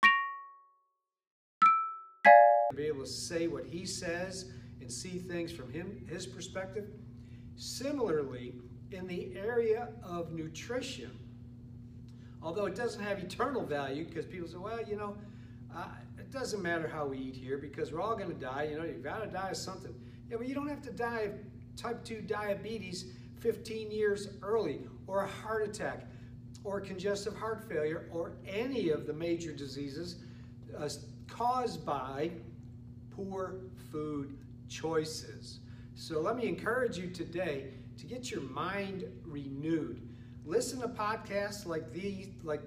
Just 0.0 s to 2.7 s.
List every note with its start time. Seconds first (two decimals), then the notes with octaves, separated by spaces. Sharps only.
0.03 C#6 A#6 D7 F7
1.62 E6 D7
2.25 D5 F5 G#5 G#6 B6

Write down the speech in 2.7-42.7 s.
to be able to say what He says and see things from Him, His perspective. Similarly, in the area of nutrition, although it doesn't have eternal value, because people say, well, you know, uh, it doesn't matter how we eat here because we're all going to die. You know, you've got to die of something. Yeah, but you don't have to die of type 2 diabetes 15 years early, or a heart attack, or congestive heart failure, or any of the major diseases uh, caused by poor food choices. So let me encourage you today to get your mind renewed. Listen to podcasts like these, like